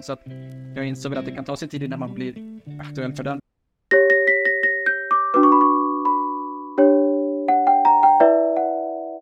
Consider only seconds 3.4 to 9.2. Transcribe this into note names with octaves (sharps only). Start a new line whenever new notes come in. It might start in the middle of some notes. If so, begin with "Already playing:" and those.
G4 C#5 A#6
A#6
B6
A#6
A#6
G6
D6
D4 F#4 B4 D6
C#6
B5
C#6
B5
D4 G4 C#5
F#5
G5
A#5
G5
E4 B4 D5 E5
F#5